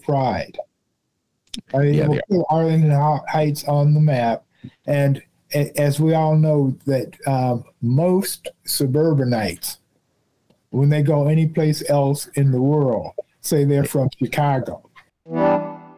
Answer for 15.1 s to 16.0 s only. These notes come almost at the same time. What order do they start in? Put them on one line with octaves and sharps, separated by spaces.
E3 B3 G3 D4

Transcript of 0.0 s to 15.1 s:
pride. I mean, yeah, it will put Arlington Heights on the map, and as we all know, that um, most suburbanites, when they go anyplace else in the world, say they're from Chicago,